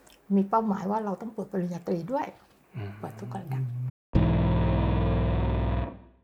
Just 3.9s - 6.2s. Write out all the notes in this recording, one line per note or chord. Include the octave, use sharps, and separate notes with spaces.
B1 G#2 E3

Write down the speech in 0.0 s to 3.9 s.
มีเป้าหมายว่าเราต้องเปิดปริญญาตรีด้วยอืมเปิดทุกระดับ